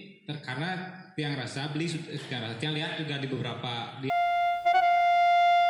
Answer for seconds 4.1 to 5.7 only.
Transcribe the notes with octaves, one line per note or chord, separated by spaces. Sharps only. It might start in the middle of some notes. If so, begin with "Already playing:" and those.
Already playing: F5
F5
F#5
F5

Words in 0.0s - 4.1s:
ter- karena tiang rasa beli sud- eh, tiang rasa tiang lihat juga di beberapa di